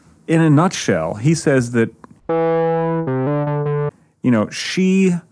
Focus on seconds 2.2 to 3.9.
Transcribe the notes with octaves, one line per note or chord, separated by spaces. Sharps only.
E3
C3
D3
D3
D3